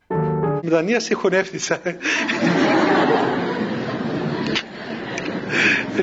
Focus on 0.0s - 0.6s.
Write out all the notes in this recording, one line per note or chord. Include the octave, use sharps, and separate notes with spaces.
D#2 D#3 F#3 A4
D3 G#4